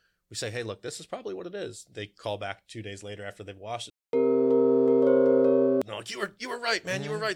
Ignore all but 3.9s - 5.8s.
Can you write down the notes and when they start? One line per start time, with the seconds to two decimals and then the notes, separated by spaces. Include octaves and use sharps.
4.13 C3 A#4
4.51 A#4
4.88 A#4
5.02 C#5
5.07 C5
5.26 A#4
5.44 C#5